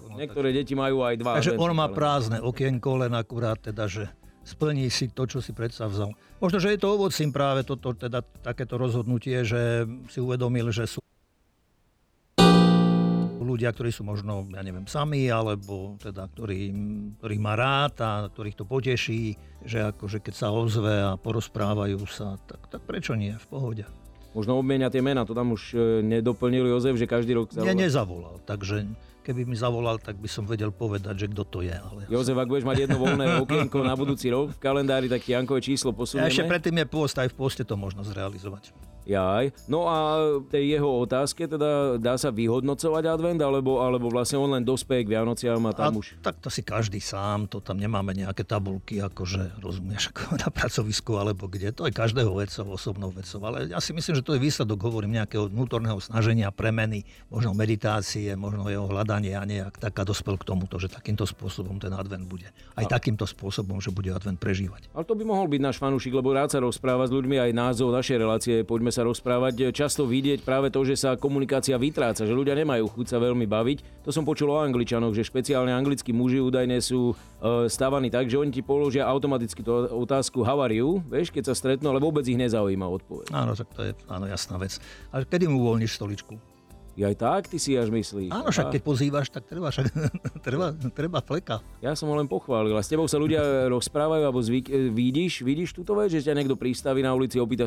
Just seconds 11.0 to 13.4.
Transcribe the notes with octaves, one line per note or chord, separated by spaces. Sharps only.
A#1 G4 B4 A#5 D#6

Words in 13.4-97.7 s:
ľudia, ktorí sú možno, ja neviem, sami, alebo teda, ktorí, ktorých má rád a ktorých to poteší, že akože keď sa ozve a porozprávajú sa, tak, tak prečo nie, v pohode. Možno obmienia tie mená, to tam už e, nedoplnil Jozef, že každý rok zavolal. Nie, nezavolal, takže keby mi zavolal, tak by som vedel povedať, že kto to je. Ale... Jozef, ak budeš mať jedno voľné okienko na budúci rok v kalendári, tak Jankové číslo posunieme. Ja ešte predtým je post, aj v poste to možno zrealizovať. Jaj. No a tej jeho otázke teda dá sa vyhodnocovať advent, alebo, alebo vlastne on len dospeje k Vianociam a tam a už... Tak to si každý sám, to tam nemáme nejaké tabulky, akože rozumieš, ako na pracovisku alebo kde. To je každého vecov, osobnou vecou. Ale ja si myslím, že to je výsledok, hovorím, nejakého vnútorného snaženia, premeny, možno meditácie, možno jeho hľadanie a nejak tak a dospel k tomuto, že takýmto spôsobom ten advent bude. Aj a... takýmto spôsobom, že bude advent prežívať. Ale to by mohol byť náš fanúšik, lebo rád sa rozpráva s ľuďmi aj názov našej relácie. Poďme sa rozprávať, často vidieť práve to, že sa komunikácia vytráca, že ľudia nemajú chuť sa veľmi baviť. To som počul o Angličanoch, že špeciálne anglickí muži údajne sú e, stávaní tak, že oni ti položia automaticky tú otázku how are you, vieš, keď sa stretnú, ale vôbec ich nezaujíma odpoveď. Áno, tak to je áno, jasná vec. A kedy mu uvoľníš stoličku? Ja aj tak, ty si až myslíš. Áno, však keď pozývaš, tak treba, však, treba, treba fleka. Ja som ho len pochválil. A s tebou sa ľudia rozprávajú, alebo zvyk, e, vidíš, vidíš túto vec, že ťa niekto pristaví na ulici, opýta